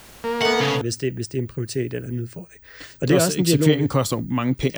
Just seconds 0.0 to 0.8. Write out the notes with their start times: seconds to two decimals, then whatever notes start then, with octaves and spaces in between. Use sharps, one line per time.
0.24 A#3
0.41 A3 B3 F#5
0.60 C#3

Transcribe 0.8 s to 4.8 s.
hvis, det, hvis det er en prioritet eller en udfordring. Og det, er også en eksekvering koster mange penge.